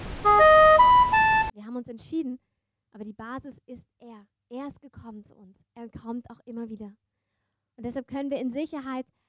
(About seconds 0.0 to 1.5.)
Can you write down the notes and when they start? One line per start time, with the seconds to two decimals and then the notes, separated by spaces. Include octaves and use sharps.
0.25 G#4
0.39 D#5
0.79 B5
1.13 A5